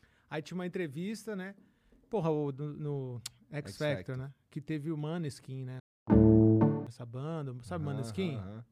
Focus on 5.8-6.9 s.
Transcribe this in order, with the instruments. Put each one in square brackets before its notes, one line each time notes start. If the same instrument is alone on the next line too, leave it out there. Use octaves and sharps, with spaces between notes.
[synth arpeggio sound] D2 D3 G3 D4 [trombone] A2
[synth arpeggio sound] D3 A3 D4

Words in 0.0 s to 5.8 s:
aí tinha uma entrevista, né? Porra, o, no, no X, X Factor, Factor. né? Que teve o Maneskin, né?